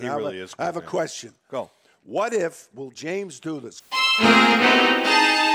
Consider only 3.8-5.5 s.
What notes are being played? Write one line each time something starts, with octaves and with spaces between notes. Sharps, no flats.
C6 E6
A3 A#3 C4 F4 G#4 A#4
B3 C4 D#4 E4 F#4 G4
D#4 G#4 A5 A#5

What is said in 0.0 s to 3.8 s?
He I have really a- is, I have a question. Go. What if, will James do this?